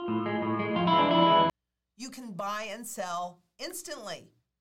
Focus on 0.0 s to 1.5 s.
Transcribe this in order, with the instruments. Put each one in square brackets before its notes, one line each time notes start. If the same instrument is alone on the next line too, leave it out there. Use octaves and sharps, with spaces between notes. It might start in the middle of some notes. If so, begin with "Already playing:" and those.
Already playing: [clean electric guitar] F4
A2
G#3
A2
G#3
F2 F4
E4
E3 G#3
D4
F2 E4
E3 G#3